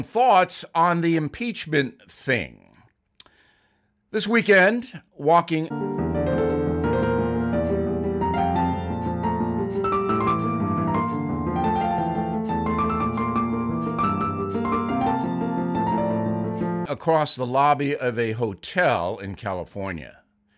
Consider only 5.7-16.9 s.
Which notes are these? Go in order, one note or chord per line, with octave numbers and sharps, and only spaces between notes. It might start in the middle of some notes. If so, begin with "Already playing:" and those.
Already playing: D3 A#3 A#4
G3
E2
D3 D5
C5
E2
A4
D3 A4
E2
A#2 A#4
C5
A#2 A#4
A#2
A#3
E2 D5
G3
E2
G3
F2 A#5
F5
F2 G5
F2 A5
F2
A#2
F3
A3 A#5
A#2
G3
G3
E6
G3 D6
A2 E6
C6
E3 D6
A#3
G2
E3
A#5
A#3 C6
D3
E2
F3
G5
A3 A5
G5
A3 F5
A5
E3 G5
A3 G5
A3
E2 A5
A3 C6
D6
A3
E6
A#2 D6
A#3 C6
A#2 D6
A#3
E3
A#3
D6
G2 E6
G2 E6
G3
A#3
C6
A#3 D6
C3 F5
G5
A#3 A5
F3
A#3
F3
A2 A5
A#5
A2
D5
A2
F3
A3
F3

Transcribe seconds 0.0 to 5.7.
thoughts on the impeachment thing. This weekend, walking